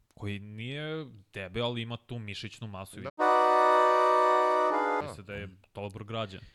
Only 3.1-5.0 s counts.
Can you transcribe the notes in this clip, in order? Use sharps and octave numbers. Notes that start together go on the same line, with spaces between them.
D#4 F#4 B4 D5 F#5
D4 G#4 B4 F5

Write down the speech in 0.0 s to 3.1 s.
koji nije debel, ali ima tu mišićnu masu i Da.